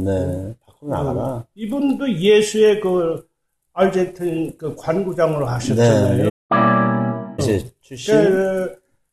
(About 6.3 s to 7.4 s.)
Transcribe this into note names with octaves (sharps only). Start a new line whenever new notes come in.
B2 G3 A#3 C#4 E4 D5